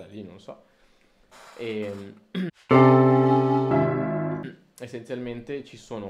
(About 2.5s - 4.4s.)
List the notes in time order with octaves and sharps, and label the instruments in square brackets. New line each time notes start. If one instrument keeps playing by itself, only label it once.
[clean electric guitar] C3 [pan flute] C#4 [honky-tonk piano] A4 D5 G5
[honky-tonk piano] G#1 F4 E5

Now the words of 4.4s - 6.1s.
essenzialmente ci sono